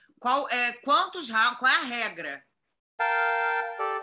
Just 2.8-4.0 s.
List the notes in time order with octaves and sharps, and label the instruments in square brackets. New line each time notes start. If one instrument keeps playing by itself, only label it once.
[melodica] A#4 F5 G5 A5
G4 A4 D5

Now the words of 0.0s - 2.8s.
qual é quantos rounds, qual é a regra?